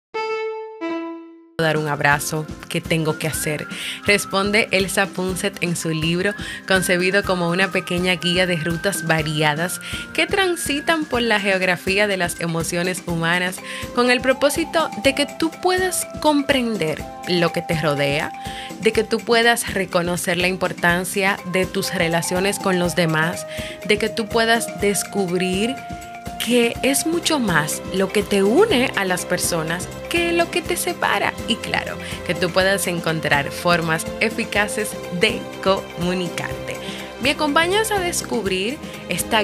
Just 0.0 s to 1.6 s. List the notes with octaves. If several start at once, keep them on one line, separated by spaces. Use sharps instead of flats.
A4
E4